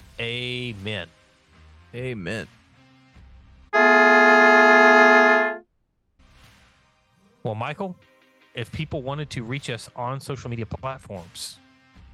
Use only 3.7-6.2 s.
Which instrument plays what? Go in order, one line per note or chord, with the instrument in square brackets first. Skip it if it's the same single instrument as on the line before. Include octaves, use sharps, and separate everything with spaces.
[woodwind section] A3 B3 F4 G#4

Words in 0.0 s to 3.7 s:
Amen. Amen.